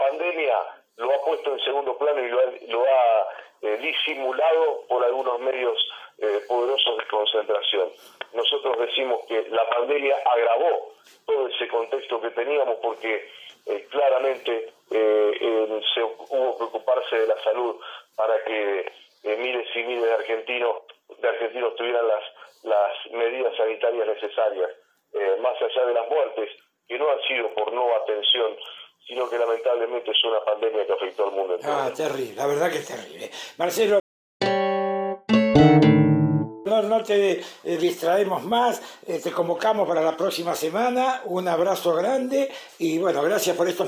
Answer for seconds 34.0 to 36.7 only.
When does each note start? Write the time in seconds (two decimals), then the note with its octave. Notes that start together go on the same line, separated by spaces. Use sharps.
34.41 G3 C#5
35.29 A3 C#5
35.55 D3 D#3 E5 F#5
35.82 A2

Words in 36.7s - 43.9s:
no, no te eh, distraemos más, eh, te convocamos para la próxima semana, un abrazo grande y bueno, gracias por estos